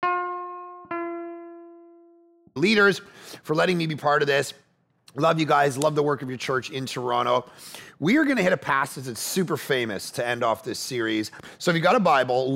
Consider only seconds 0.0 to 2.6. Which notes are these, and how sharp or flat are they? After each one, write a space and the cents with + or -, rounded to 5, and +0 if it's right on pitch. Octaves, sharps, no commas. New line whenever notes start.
F4 +35
F4 -45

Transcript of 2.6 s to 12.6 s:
leaders for letting me be part of this. Love you guys. Love the work of your church in Toronto. We are going to hit a passage that's super famous to end off this series. So if you've got a Bible,